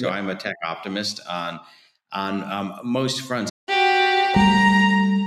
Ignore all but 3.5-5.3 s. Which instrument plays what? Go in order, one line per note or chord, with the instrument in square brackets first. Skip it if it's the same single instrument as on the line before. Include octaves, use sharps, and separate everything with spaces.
[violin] F#4 G4
[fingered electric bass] G3 A3 [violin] A#5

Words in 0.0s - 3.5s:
So yeah. I'm a tech optimist on on um, most fronts.